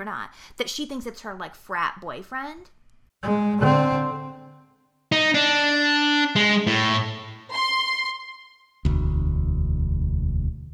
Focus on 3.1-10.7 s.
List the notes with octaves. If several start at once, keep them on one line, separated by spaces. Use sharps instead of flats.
G#3
D3 C4
D#4
D4
G#3
A2
C6
E1 D2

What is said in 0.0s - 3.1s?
not that she thinks it's her like frat boyfriend.